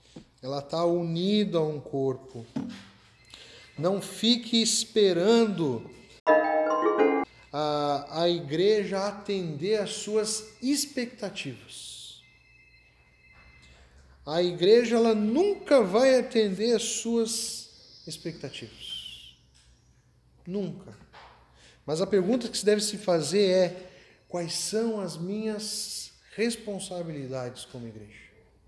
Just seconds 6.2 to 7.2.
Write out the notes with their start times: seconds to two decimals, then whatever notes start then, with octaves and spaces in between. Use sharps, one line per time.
6.27 D4 D#4 A#4 D#5 F5 B5
6.44 G5
6.66 B4 C6
6.82 E4 F4 G#4
6.98 C#4 D4 F4 A4 C5 F#5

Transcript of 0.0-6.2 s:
ela está unida a um corpo. Não fique esperando